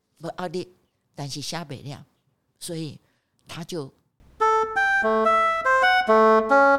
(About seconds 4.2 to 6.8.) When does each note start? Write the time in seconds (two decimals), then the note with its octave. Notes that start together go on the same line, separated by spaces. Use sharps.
4.41 A4
4.76 G5
5.03 A3
5.25 E5
5.65 C5
5.83 F#5
6.08 A3
6.50 C#4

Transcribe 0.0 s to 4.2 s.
无压力，但是写不了，所以他就